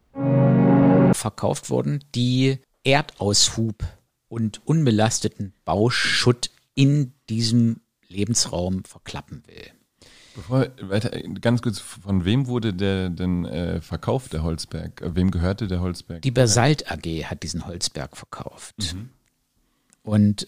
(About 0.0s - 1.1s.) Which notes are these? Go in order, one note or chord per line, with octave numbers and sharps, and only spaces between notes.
C3 D#3 F#3 A#3 C#4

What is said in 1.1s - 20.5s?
verkauft worden, die Erdaushub und unbelasteten Bauschutt in diesem Lebensraum verklappen will. Bevor weiter, ganz kurz, von wem wurde der denn äh, verkauft, der Holzberg? Äh, wem gehörte der Holzberg? Die Basalt AG hat diesen Holzberg verkauft. Mhm. Und